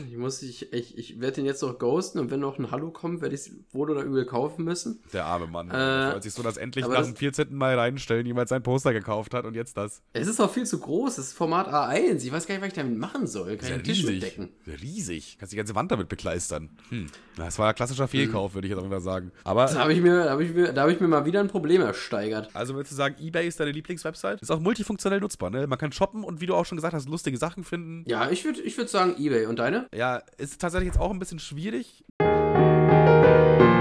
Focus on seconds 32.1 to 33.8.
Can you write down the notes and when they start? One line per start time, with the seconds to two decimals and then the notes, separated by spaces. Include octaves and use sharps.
32.20 D#2 D#3 G#4
32.55 D#2 D#3 F#4
32.88 D#2 D#3 G#4
33.07 A#4
33.23 D#2 D#3 B4
33.60 A#2 F3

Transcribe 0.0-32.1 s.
Ich muss, ich, ich, ich werde den jetzt noch ghosten und wenn noch ein Hallo kommt, werde ich es wohl oder übel kaufen müssen. Der arme Mann. Äh, freut sich so, dass endlich nach das- dem 14. Mal reinstellen jemand sein Poster gekauft hat und jetzt das. Es ist auch viel zu groß, es ist Format A1. Ich weiß gar nicht, was ich damit machen soll. Kann ich den Tisch riesig. mitdecken. Riesig. Kannst die ganze Wand damit bekleistern. Hm. Das war ein klassischer Fehlkauf, würde ich jetzt auch mal sagen. Aber Da habe ich mir, da habe ich mir, da habe ich mir mal wieder ein Problem ersteigert. Also würdest du sagen, eBay ist deine Lieblingswebsite? Ist auch multifunktionell nutzbar, ne? Man kann shoppen und wie du auch schon gesagt hast, lustige Sachen finden. Ja, ich würde, ich würde sagen eBay. Und deine? Ja, ist tatsächlich jetzt auch ein bisschen schwierig.